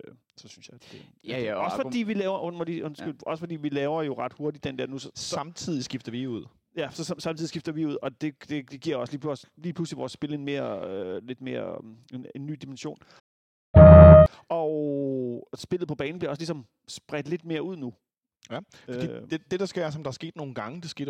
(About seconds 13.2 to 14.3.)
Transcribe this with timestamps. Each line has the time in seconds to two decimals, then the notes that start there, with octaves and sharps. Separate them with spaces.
13.76 E2 D#3 F#3 D#5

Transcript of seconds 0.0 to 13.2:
så synes jeg, at det, ja, ja, også fordi vi laver, undskyld, ja. også fordi vi laver jo ret hurtigt den der nu. Så, Samtidig skifter vi ud. Ja, så samtidig skifter vi ud, og det, det, det giver også lige pludselig, lige pludselig vores spil en mere, øh, lidt mere, en, en ny dimension.